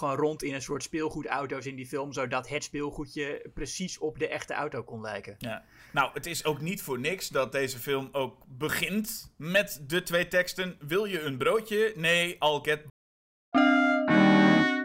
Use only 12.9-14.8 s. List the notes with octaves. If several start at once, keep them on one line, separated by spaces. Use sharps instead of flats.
C4 D4 D#5 F5
D#2 D#3 G3 F#4